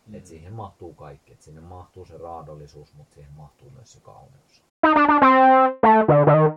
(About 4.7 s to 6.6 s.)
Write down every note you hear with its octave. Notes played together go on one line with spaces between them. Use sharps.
D#4
D4
D4
C4
A3
D3
D3
D#3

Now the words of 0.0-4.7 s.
Mm. Että siihen mahtuu kaikki. Että sinne mahtuu se raadollisuus, mutta siihen mahtuu myös se kauneus.